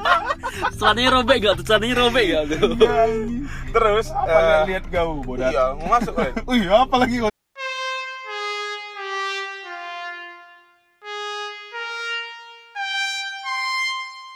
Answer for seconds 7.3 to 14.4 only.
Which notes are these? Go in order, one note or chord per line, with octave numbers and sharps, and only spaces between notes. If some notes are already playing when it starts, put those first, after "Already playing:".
C5
G#4
G4
F4
G#4
A#4
G5
C6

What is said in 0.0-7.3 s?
celananya robek gak? Tuh celananya robek gak? Tuh terus Apa eh, lihat kau bodat? iya masuk kan Wih, apa lagi kau?